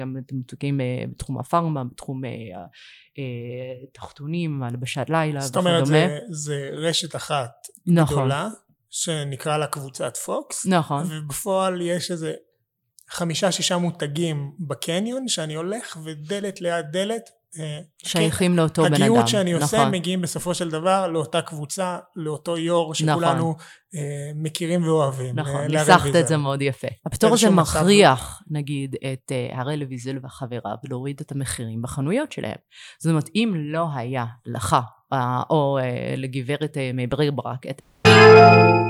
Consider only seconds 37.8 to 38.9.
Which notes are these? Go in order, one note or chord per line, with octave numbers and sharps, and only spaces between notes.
A2 F3 G#4 A4 F5 D#7